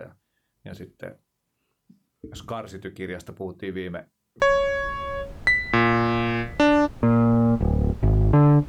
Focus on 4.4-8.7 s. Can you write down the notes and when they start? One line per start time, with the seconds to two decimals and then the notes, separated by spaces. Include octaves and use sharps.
4.42 C#5
5.47 B6
5.73 A#2
6.60 D4
7.03 A#2
7.60 D1
8.03 G#1
8.33 D3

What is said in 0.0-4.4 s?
Ja, ja sitten Skarsity-kirjasta puhuttiin viime